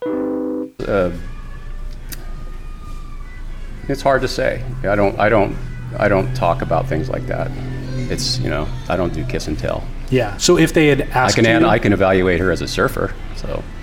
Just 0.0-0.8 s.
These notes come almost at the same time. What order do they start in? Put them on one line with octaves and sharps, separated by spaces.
B4 D#4 G4 C4